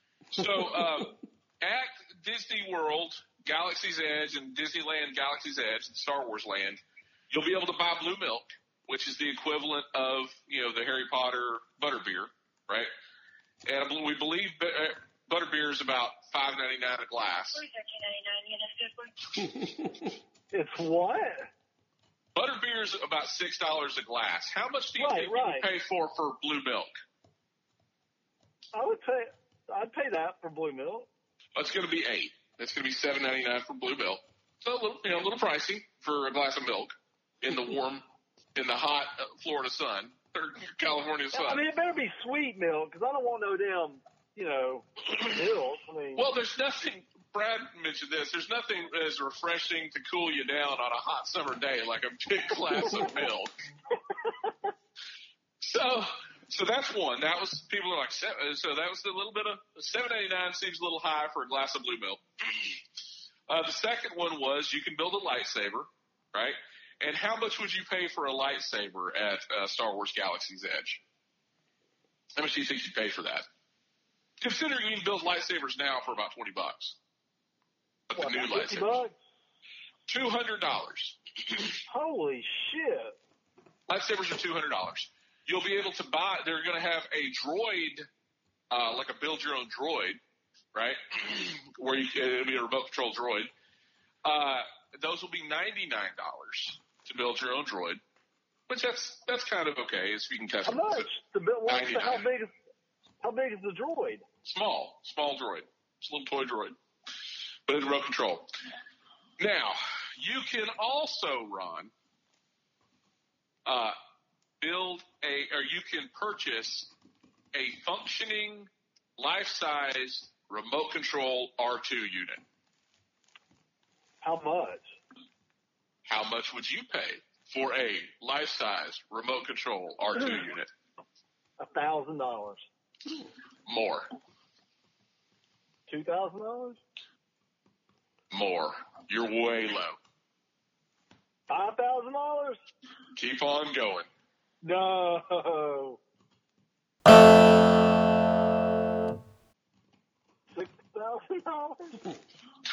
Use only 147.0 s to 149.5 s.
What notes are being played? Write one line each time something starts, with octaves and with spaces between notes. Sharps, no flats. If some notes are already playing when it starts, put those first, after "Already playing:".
F2 A3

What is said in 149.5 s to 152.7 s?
Six thousand dollars?